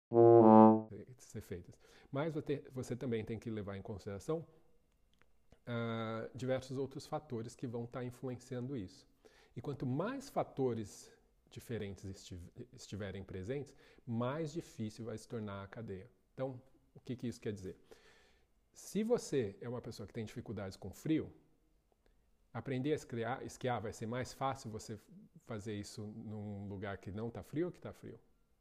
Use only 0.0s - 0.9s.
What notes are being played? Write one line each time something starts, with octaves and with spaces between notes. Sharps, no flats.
A#2
A2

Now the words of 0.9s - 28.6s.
que ser, feitas. Mas você, você também tem que levar em consideração uh, diversos outros fatores que vão estar tá influenciando isso. E quanto mais fatores diferentes estiverem presentes, mais difícil vai se tornar a cadeia. Então, o que, que isso quer dizer? Se você é uma pessoa que tem dificuldades com frio, aprender a esquiar, esquiar vai ser mais fácil você fazer isso num lugar que não está frio ou que está frio?